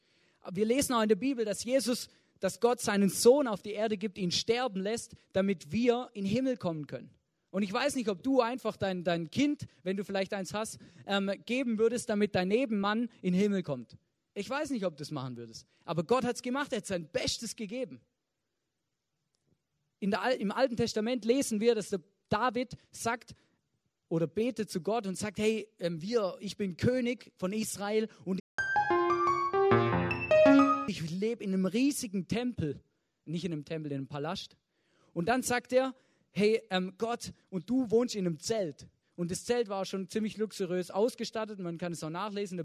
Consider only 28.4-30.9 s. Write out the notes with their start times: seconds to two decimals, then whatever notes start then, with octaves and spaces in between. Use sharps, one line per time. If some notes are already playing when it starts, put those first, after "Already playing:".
28.58 G6
28.76 G#5
28.90 F4
29.10 D6
29.27 C#6
29.53 G4
29.71 A#2
29.92 F2
30.11 E7
30.31 D#5
30.46 C#4
30.59 D#6